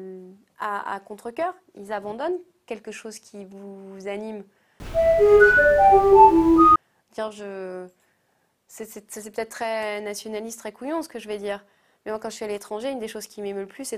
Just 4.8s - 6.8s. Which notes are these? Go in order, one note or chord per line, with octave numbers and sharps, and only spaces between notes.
E5
G#4
F#6
D5
G5
G4
A5
E4
D#6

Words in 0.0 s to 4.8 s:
à, à contre-coeur, ils abandonnent quelque chose qui vous anime.